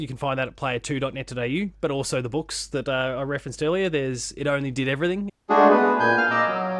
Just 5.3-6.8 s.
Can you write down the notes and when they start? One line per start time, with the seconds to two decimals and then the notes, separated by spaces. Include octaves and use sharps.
5.50 G#3 A3 D4 F#4 G#4
5.71 B3 B4
6.00 A#2 G#5 G6
6.18 F5 F6
6.31 D#5 A#5 D6 E6
6.47 F#3